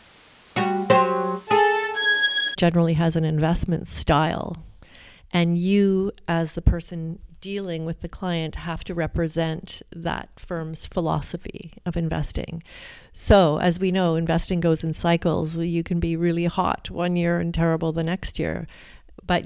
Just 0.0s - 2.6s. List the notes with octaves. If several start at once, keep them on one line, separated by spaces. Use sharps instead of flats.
G3 F#4
F#3 G4 C5
G#4 A4
G#6